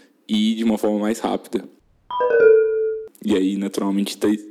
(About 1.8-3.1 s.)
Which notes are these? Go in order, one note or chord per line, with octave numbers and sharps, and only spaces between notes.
B5
B4
A#4
A4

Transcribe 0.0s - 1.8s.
e de uma forma mais rápida.